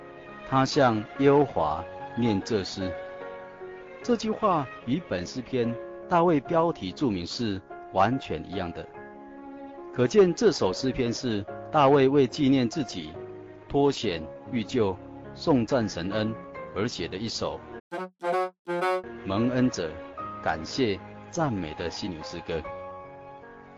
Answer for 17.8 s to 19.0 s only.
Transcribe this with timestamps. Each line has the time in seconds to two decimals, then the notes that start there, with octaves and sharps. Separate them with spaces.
17.93 F3
17.97 F#3
18.23 F3
18.32 F#3
18.68 F3
18.81 F#3